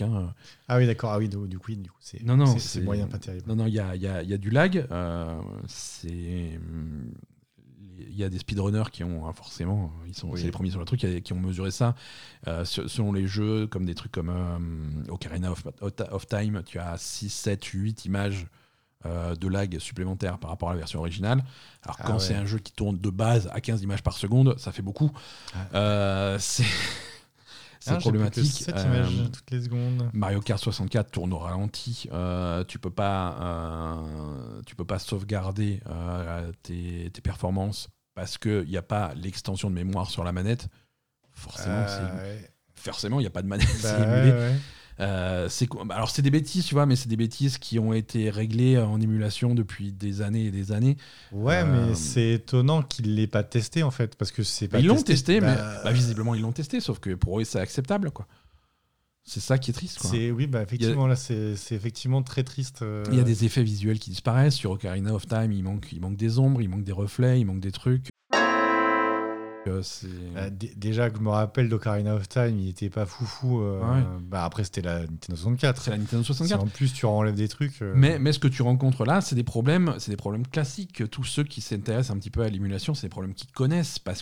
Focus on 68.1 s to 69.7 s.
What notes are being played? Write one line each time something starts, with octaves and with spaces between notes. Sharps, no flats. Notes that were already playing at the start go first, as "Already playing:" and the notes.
A2 A#3 C4 E4 C#5 A#5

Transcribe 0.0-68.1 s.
Hein. Ah oui, d'accord. Ah oui, du coup, du coup c'est Non, non, moyen pas terrible. Non, non, il y a, y a- y a du lag. c'est. Il y a des speedrunners qui ont hein, forcément, ils sont Oui. c'est les premiers sur le truc, qui, ont mesuré ça. Euh, selon les jeux, comme des trucs comme euh, Ocarina of, of Time, tu as 6, 7, 8 images euh, de lag supplémentaires par rapport à la version originale. Alors Ah quand ouais. c'est un jeu qui tourne de base à 15 images par seconde, ça fait beaucoup. Ah. Euh, c'est c'est Ah, problématique. sept Euh, images toutes les secondes. Mario Kart 64 tourne au ralenti. Euh, tu peux pas, euh, tu peux pas sauvegarder euh, tes, tes performances parce que il n'y a pas l'extension de mémoire sur la manette. Forcément, Euh, ouais. forcément, il n'y a pas de manette. Bah, c'est émulé. ouais. Euh, co- alors c'est des bêtises, tu vois, mais c'est des bêtises qui ont été réglées en émulation depuis des années et des années. Ouais, Euh, mais c'est étonnant qu'ils l'aient pas testé en fait, parce que c'est pas. Bah, ils l'ont testé, mais bah, bah, visiblement ils l'ont testé, sauf que pour eux c'est acceptable, quoi. C'est ça qui est triste, quoi. C'est oui, bah effectivement là, c'est c'est effectivement très triste. euh, Il y a des effets visuels qui disparaissent. Sur Ocarina of Time, il manque, il manque des ombres, il manque des reflets, il manque des trucs.